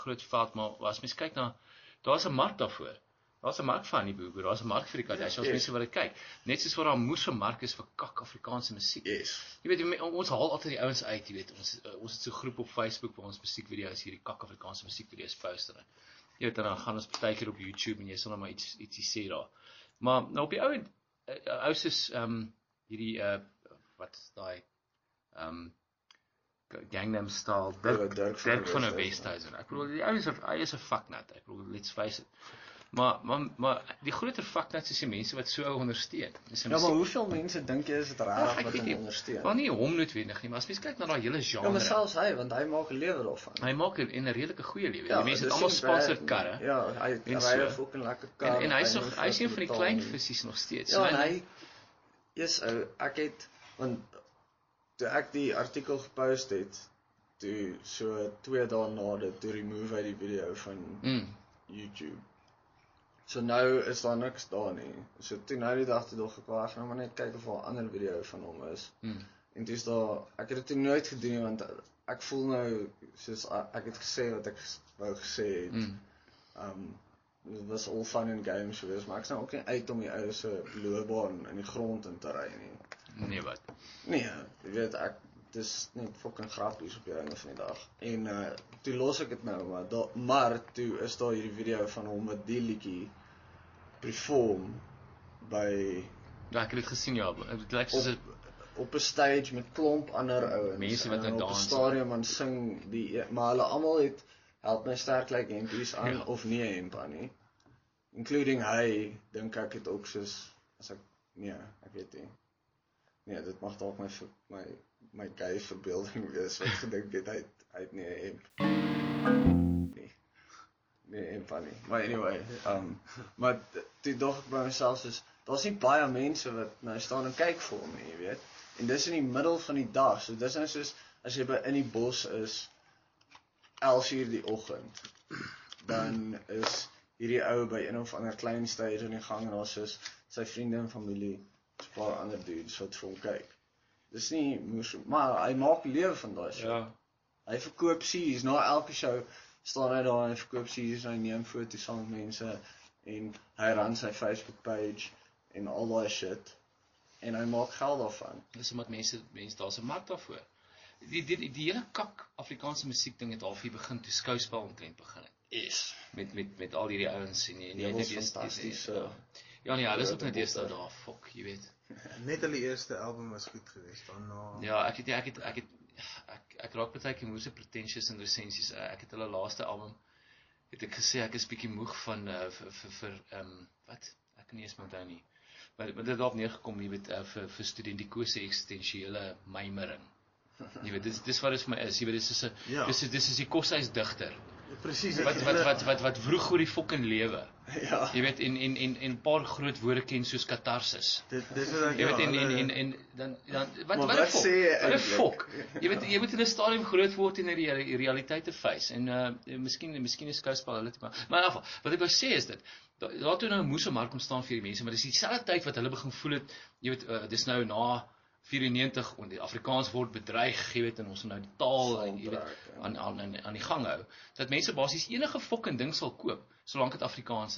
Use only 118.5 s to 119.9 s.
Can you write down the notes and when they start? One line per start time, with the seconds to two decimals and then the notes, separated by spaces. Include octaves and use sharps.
118.60 D3 G3 A#3 D#4
119.25 A3 C4 B4
119.46 F2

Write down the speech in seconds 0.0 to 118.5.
groot veld maar as mens kyk na daar's 'n mark daarvoor. Daar's 'n mark vir Annie Boo Boo, daar's 'n mark vir die Kardashians, Ja, mense wat dit kyk. Net soos wat daar moes 'n mark is vir kak Afrikaanse musiek. Yes. Jy weet ons haal altyd die ouens uit, jy weet ons uh, ons het so 'n groep op Facebook waar ons musiekvideo's hierdie kak Afrikaanse musiekvideo's post en jy weet dan gaan ons partykeer op YouTube en jy sal net maar iets ietsie sê daar. Maar nou op die ou uh, ou soos ehm um, hierdie uh wat daai ehm um, Gangnam Style Dirk Dirk van Dirk van der Westhuizen. Westhuizen. Ek bedoel die ou is 'n hy is 'n fucknut. Ek bedoel let's face it. Maar maar maar die groter fucknuts is die mense wat so ou ondersteun. Dis Ja, maar hoeveel mense dink jy is dit Ja, reg ek wat hom ondersteun? Maar nie hom noodwendig nie, maar as mens kyk na daai hele genre. Ja, maar selfs hy, want hy maak 'n lewe daarvan. Hy maak 'n en 'n redelike goeie lewe. Ja, die mense het almal sponsored karre. Ja, hy En ry so. 'n fucking lekker kar. En en hy's hy nog hy's een van die klein visies nog steeds. Ja, en So, hy Yes, ou, ek het want toe ek die artikel gepost het, toe so 2 dae na dit toe remove hy die video van mm, YouTube. So nou is daar niks daar nie. So toe nou die dag toe dog ek wag nou maar net kyk of daar 'n ander video van hom is. mm, En dis daar ek het dit toe nooit gedoen want ek voel nou soos ek het gesê wat ek wou gesê het. mm. Um dit was al fun and games geweest, maar ek's nou ook nie uit om die ou se loopbaan in die grond in te ry nie. Nee wat. Nee, jy weet ek dis net fucking grappies op die einde van die dag. En uh toe los ek dit nou maar da, maar toe is daar hierdie video van hom met die liedjie perform by Ja, ek het dit gesien ja. Dit lyk soos 'n op 'n stage met klomp ander ouens. Mense wat nou op 'n dans. stadion en sing die e- maar hulle almal het help my sterk lyk hempies aan Ja. of nie hemp aan nie. Including hy dink ek het ook soos as ek nee, ek weet nie. Nee, dit mag dalk my my my gay verbeelding wees wat gedink het hy het, hy het nie 'n hemp